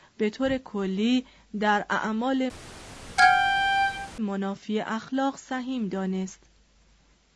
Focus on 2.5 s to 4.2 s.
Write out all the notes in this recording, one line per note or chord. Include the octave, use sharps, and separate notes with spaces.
F#5 G5 F6 G#6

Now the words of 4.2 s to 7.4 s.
منافی اخلاق سهیم دانست.